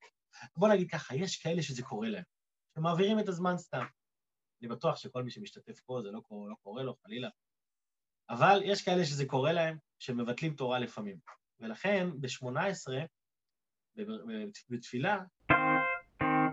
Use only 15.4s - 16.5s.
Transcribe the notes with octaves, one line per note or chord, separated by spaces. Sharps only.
D#3 C4 C5 F5
D#3 C4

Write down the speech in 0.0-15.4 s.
בוא נגיד ככה, יש כאלה שזה קורה להם, שמעבירים את הזמן סתם. אני בטוח שכל מי שמשתתף פה זה לא, קורה, לא קורה לו, חלילה. אבל יש כאלה שזה קורה להם, שמבטלים תורה לפעמים. ולכן, ב-18, בתפילה,